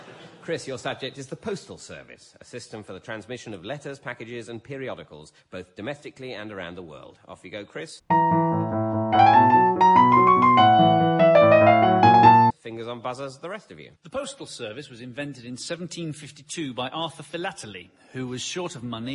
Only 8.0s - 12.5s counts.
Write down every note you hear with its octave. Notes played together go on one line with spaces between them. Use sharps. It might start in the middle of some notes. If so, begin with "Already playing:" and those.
E3 A#5
E3
A2
A2
A2
A2 F#5
G5
G#5
B2 A5
F#3 A5
F#3 A#5
B2 B5
F#3 C6
C#6
B2
C6
A2 F#5
E3
E3
E3 E5
D5
A2
D#5
A2
F5
F#3 F#5
A#2 G#5
G#5
A#2 A5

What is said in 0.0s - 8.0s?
Chris, your subject is the Postal Service, a system for the transmission of letters, packages, and periodicals, both domestically and around the world. Off you go, Chris.